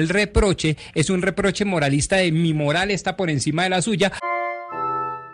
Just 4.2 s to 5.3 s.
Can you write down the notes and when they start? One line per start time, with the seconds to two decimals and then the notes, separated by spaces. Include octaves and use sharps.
4.22 F4 D5 F5 C6
4.70 E2 C3 A5 E6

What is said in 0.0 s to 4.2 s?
el reproche es un reproche moralista de mi moral está por encima de la suya,